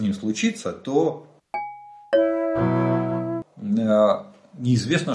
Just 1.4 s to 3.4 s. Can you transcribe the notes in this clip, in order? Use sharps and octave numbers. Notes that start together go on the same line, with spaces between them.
G#5
E4 C#5
B2 F#3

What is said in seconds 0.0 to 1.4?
ним случится, то